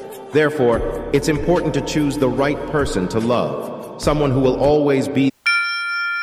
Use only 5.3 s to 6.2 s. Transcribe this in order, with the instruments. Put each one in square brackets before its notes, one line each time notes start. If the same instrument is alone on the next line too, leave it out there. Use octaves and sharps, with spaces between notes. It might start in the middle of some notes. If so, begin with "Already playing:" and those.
[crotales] F6 A6 D7